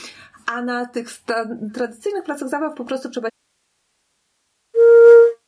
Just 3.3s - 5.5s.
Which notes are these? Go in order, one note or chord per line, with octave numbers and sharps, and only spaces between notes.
A#4